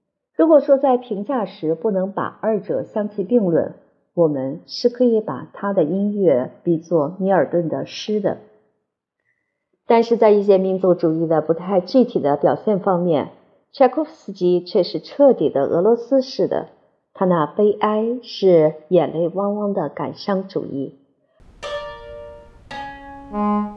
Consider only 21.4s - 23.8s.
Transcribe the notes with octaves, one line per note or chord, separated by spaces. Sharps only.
A#4 D5
C#4
G#3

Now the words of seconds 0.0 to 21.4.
如果说在评价时不能把二者相提并论，我们是可以把他的音乐比作米尔顿的诗的。但是在一些民族主义的不太具体的表现方面，柴可夫斯基却是彻底的俄罗斯式的，他那悲哀是眼泪汪汪的感伤主义，